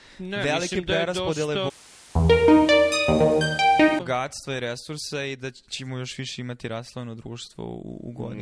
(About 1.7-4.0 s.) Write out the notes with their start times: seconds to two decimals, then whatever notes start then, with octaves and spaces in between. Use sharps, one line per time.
2.15 E2
2.30 A#4
2.48 D#4
2.69 D5
2.92 D#6
3.08 D#2
3.20 D#3
3.41 G6
3.59 G5
3.79 D#4